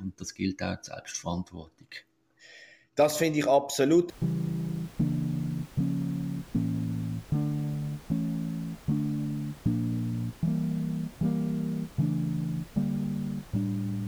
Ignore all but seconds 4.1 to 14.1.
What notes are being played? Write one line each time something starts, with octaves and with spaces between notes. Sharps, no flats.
C#3 E3 G3
C#3 E3 A#3 D4
C#3 F3 A#3 C#4
A2 E3 A#3 C#4
D3 A3 D4
E3 A3 C#4
D3 A3 D4
A#2 F3 A#3 D4
E3 G3 A#3
E3 G3 A#3
C#3 E3 A3 D4
D3 G3 A#3
A2 G3 D4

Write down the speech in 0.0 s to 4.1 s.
Und das gilt auch als Selbstverantwortung. Das finde ich absolut.